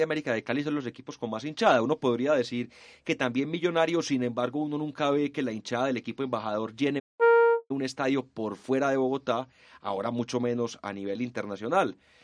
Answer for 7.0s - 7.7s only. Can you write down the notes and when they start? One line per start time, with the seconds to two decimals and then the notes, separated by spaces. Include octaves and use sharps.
7.21 A#4